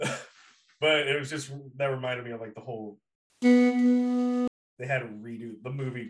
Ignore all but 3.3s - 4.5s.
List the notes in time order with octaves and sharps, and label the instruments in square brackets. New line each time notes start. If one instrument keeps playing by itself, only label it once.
[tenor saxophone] B3
B3